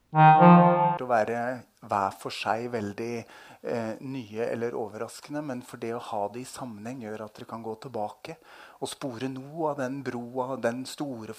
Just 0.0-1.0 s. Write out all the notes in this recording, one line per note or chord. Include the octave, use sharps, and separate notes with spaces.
D#3
F3